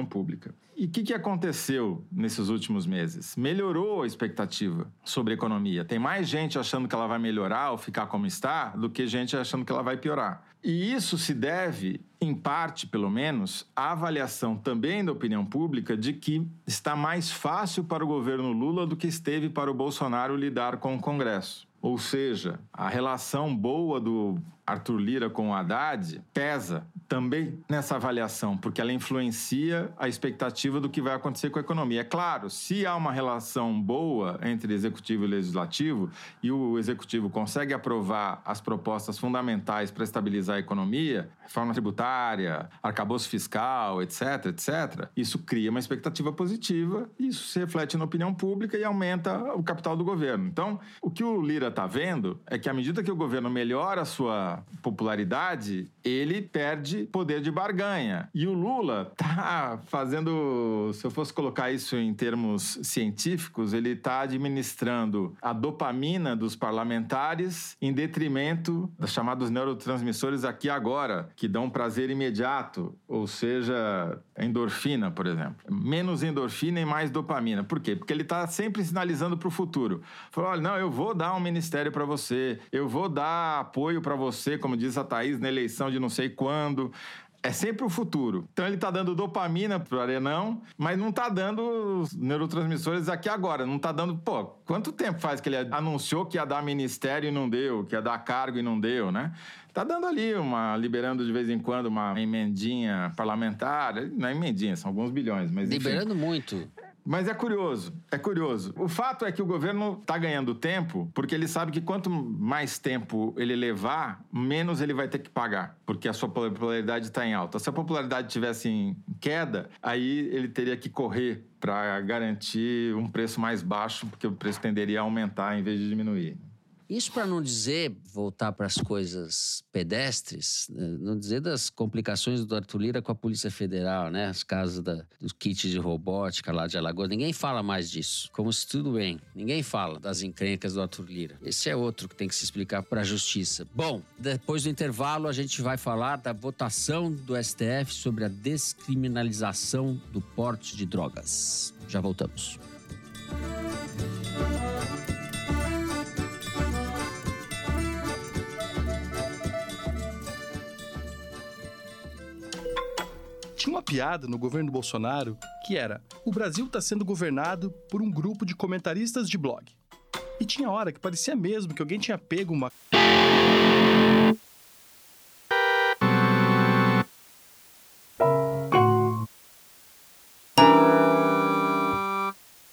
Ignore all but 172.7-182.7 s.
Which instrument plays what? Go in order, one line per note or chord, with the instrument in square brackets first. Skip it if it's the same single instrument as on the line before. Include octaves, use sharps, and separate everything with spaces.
[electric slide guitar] A3 F4 G4 G#5
[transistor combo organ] G4 A#4 B4 G5
B2 F#3 G3 C4 A4 C#6
[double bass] C#3 [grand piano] A#4 E5 B5
[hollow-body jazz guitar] D2 F#4 F#5 [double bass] A2 [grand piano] C6 C#6
[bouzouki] E3 [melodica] G3 D6 [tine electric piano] C#4 D4 A#4 [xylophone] A#5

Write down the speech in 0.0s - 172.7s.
pública. E o que, que aconteceu nesses últimos meses? Melhorou a expectativa sobre a economia. Tem mais gente achando que ela vai melhorar ou ficar como está do que gente achando que ela vai piorar. E isso se deve, em parte pelo menos, à avaliação também da opinião pública de que está mais fácil para o governo Lula do que esteve para o Bolsonaro lidar com o Congresso. Ou seja, a relação boa do Arthur Lira com o Haddad pesa também nessa avaliação, porque ela influencia a expectativa do que vai acontecer com a economia. É claro, se há uma relação boa entre executivo e legislativo e o executivo consegue aprovar as propostas fundamentais para estabilizar a economia, reforma tributária, arcabouço fiscal, etc, etc, isso cria uma expectativa positiva, isso se reflete na opinião pública e aumenta o capital do governo. Então, o que o Lira está vendo é que à medida que o governo melhora a sua popularidade, ele perde poder de barganha. E o Lula está fazendo, se eu fosse colocar isso em termos científicos, ele está administrando a dopamina dos parlamentares em detrimento dos chamados neurotransmissores aqui agora, que dão prazer imediato, ou seja, endorfina, por exemplo. Menos endorfina e mais dopamina. Por quê? Porque ele está sempre sinalizando para o futuro. Falou, olha, não, eu vou dar um ministério para você, eu vou dar apoio para você, como diz a Thaís, na eleição de não sei quando. É sempre o futuro. Então ele está dando dopamina pro Arenão, mas não está dando os neurotransmissores aqui agora. Não está dando. Pô, quanto tempo faz que ele anunciou que ia dar ministério e não deu, que ia dar cargo e não deu, né? Tá dando ali uma. liberando de vez em quando uma emendinha parlamentar. Não é emendinha, são alguns bilhões, mas. Liberando muito. Mas é curioso, é curioso. O fato é que o governo está ganhando tempo porque ele sabe que quanto mais tempo ele levar, menos ele vai ter que pagar, porque a sua popularidade está em alta. Se a popularidade tivesse em queda, aí ele teria que correr para garantir um preço mais baixo, porque o preço tenderia a aumentar em vez de diminuir. Isso para não dizer, voltar para as coisas pedestres, né, não dizer das complicações do Arthur Lira com a Polícia Federal, né? As casas da, kits de robótica lá de Alagoas. Ninguém fala mais disso. Como se tudo bem. Ninguém fala das encrencas do Arthur Lira. Esse é outro que tem que se explicar para a Justiça. Bom, depois do intervalo, a gente vai falar da votação do STF sobre a descriminalização do porte de drogas. Já voltamos. Tinha uma piada no governo Bolsonaro que era: o Brasil está sendo governado por um grupo de comentaristas de blog. E tinha hora que parecia mesmo que alguém tinha pego uma